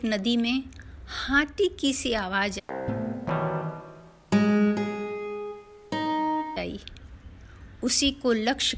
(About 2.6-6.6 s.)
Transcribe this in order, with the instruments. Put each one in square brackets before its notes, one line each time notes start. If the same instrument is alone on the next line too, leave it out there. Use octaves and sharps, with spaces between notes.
[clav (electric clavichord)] C2 [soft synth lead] C5
[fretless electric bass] A2 A3 B3
[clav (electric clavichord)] F#2 B2 G3 [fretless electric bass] D#3 E3 [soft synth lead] C#5
[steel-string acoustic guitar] G#3
G#4
D#4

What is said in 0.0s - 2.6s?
नदी में हाथी की सी आवाज़